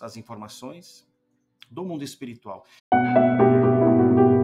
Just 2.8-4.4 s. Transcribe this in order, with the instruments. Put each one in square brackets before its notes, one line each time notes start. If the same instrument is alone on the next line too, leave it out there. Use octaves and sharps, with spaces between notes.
[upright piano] B2 F#5
B2 E5
B2 G4
B2 G4
E4
B2
F#4
B2
G4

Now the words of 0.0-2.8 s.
as informações do mundo espiritual.